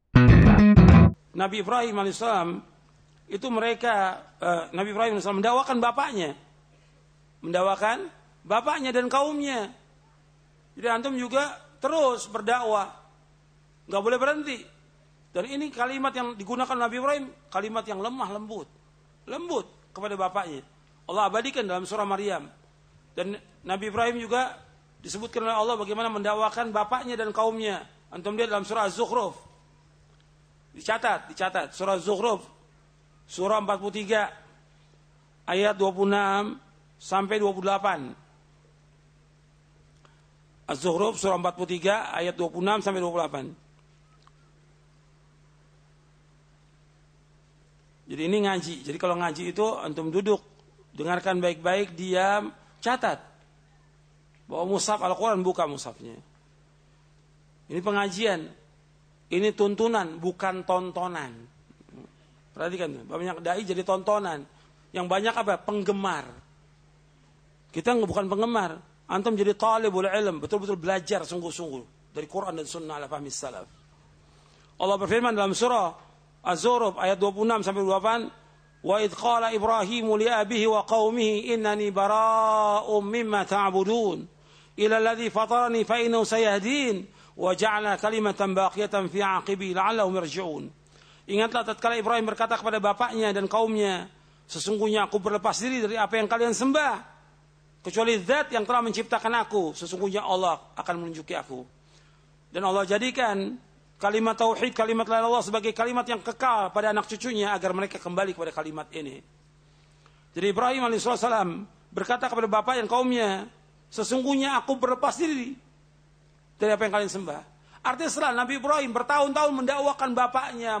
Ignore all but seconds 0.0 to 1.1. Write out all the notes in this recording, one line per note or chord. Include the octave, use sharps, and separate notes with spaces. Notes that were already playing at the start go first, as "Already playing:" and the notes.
B2
A#1 E2 G2 F3
D1 D#2 G#3
G#3
B1 E3 F#3
E2 A2 E3 F#3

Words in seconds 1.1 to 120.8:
Nabi Ibrahim alaihissalam itu mereka uh, Nabi Ibrahim SAW mendawakan bapaknya. Mendawakan bapaknya dan kaumnya. Jadi antum juga terus berdakwah. Nggak boleh berhenti. Dan ini kalimat yang digunakan Nabi Ibrahim kalimat yang lemah lembut. Lembut kepada bapaknya Allah abadikan dalam surah Maryam dan Nabi Ibrahim juga disebutkan oleh Allah bagaimana mendakwakan bapaknya dan kaumnya antum lihat dalam surah Az-Zukhruf dicatat dicatat surah Az-Zukhruf surah 43 ayat 26 sampai 28. Az-Zuhruf surah 43 ayat 26 sampai 28. Jadi ini ngaji. Jadi kalau ngaji itu antum duduk, dengarkan baik-baik, diam, catat. Bawa mushaf Al-Quran, buka mushafnya. Ini pengajian. Ini tuntunan, bukan tontonan. Perhatikan, banyak dai jadi tontonan. Yang banyak apa? Penggemar. Kita bukan penggemar. Antum jadi talibul ilm, betul-betul belajar sungguh-sungguh dari Quran dan Sunnah ala fahmi salaf. Allah berfirman dalam surah Az-Zuruf ayat 26 sampai 28, "Wa idh qala Ibrahim li abihi wa qaumihi innani bara'um mimma ta'budun ila alladhi fatarani fa innahu sayahdin wa ja'ala kalimatan baqiyatan fi 'aqibi la'allahum yarji'un." Ingatlah tatkala Ibrahim berkata kepada bapaknya dan kaumnya, sesungguhnya aku berlepas diri dari apa yang kalian sembah. Kecuali zat yang telah menciptakan aku, sesungguhnya Allah akan menunjuki aku. Dan Allah jadikan kalimat tauhid, kalimat la Allah sebagai kalimat yang kekal pada anak cucunya agar mereka kembali kepada kalimat ini. Jadi Ibrahim alaihissalam berkata kepada bapak dan kaumnya, sesungguhnya aku berlepas diri dari apa yang kalian sembah. Artinya setelah Nabi Ibrahim bertahun-tahun mendakwakan bapaknya,